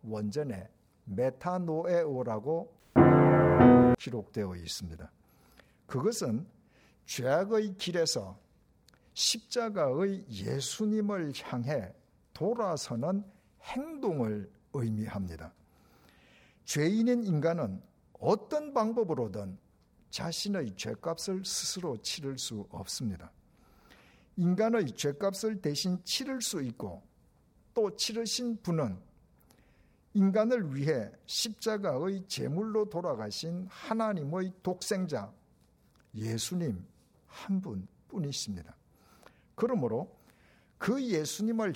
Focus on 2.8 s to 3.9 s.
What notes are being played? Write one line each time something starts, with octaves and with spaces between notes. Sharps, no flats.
F1 F2 D3 F3
C2 B2 B3